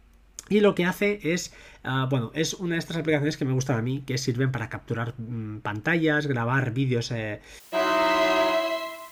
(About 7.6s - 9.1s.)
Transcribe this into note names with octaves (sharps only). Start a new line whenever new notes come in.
F#3 D#4 E4 E5 C6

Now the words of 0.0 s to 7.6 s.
Y lo que hace es, ah, bueno, es una de estas aplicaciones que me gustan a mí, que sirven para capturar mm, pantallas, grabar vídeos eh,